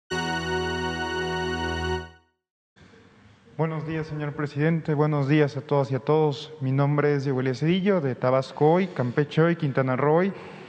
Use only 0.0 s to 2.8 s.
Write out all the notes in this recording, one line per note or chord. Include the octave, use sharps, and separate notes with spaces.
E2 F#4 A#5 F#6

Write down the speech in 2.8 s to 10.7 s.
Buenos días, señor presidente. Buenos días a todas y a todos. Mi nombre es Diego Cedillo, de Tabasco hoy, Campeche hoy, Quintana Roo